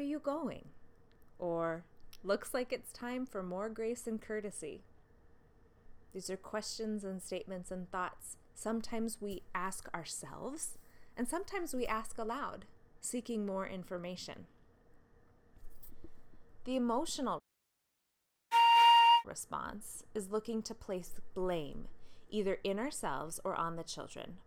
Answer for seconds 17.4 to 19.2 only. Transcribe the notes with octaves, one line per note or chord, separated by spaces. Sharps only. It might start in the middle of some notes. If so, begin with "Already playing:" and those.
A#5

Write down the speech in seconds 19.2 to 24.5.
response is looking to place blame either in ourselves or on the children,